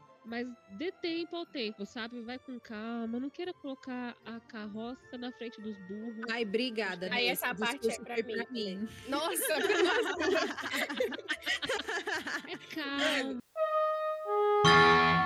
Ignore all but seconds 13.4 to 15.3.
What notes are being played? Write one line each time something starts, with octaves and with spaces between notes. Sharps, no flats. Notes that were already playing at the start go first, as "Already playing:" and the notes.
D#5
G#4
E2 C#6 F6 A6